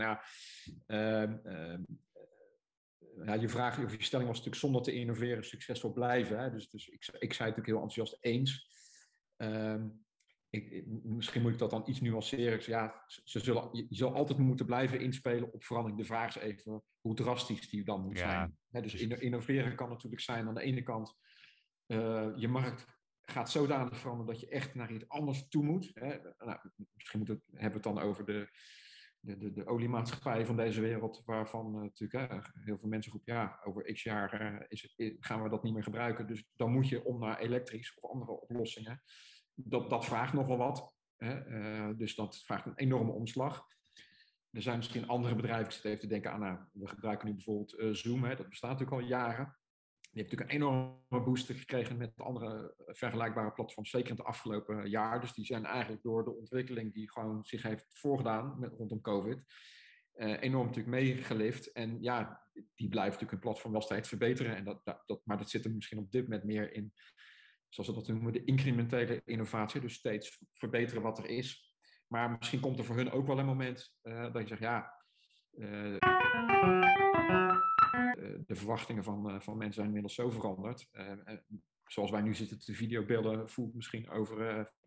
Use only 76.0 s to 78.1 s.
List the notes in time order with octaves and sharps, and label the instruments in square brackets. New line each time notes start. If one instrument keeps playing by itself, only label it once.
[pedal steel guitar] F#4
B4
A#3
G4
F#3
G5
G4
E4
F#3
E6
E6
B3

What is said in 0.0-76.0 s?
Nou ehm, ehm, ja, je vraag of je stelling was natuurlijk zonder te innoveren succesvol blijven. Hè? Dus, dus ik, ik zei natuurlijk heel enthousiast eens. Um, ik, misschien moet ik dat dan iets nuanceren. Ja, ze zullen, je, je zal altijd moeten blijven inspelen op verandering. De vraag is even hoe drastisch die dan moet zijn. Dus innoveren kan natuurlijk zijn aan de ene kant... Uh, je markt gaat zodanig veranderen dat je echt naar iets anders toe moet. Hè? Nou, misschien moet het, hebben we het dan over de de, de, de oliemaatschappijen van deze wereld, waarvan uh, natuurlijk heel veel mensen roepen, ja, over x jaar uh, is het, gaan we dat niet meer gebruiken. Dus dan moet je om naar elektrisch of andere oplossingen. Dat, dat vraagt nogal wat. Hè? Uh, dus dat vraagt een enorme omslag. Er zijn misschien andere bedrijven, ik zit te denken aan, nou, we gebruiken nu bijvoorbeeld Zoom, hè, dat bestaat natuurlijk al jaren. Die heeft natuurlijk een enorme booster gekregen met andere vergelijkbare platforms, zeker in het afgelopen jaar. Dus die zijn eigenlijk door de ontwikkeling die gewoon zich heeft voorgedaan met, rondom COVID, uh, enorm natuurlijk meegelift. En ja, die blijven natuurlijk hun platform wel steeds verbeteren. En dat, dat, maar dat zit er misschien op dit moment meer in, zoals we dat noemen, de incrementele innovatie. Dus steeds verbeteren wat er is. Maar misschien komt er voor hun ook wel een moment uh, dat je zegt, ja, uh,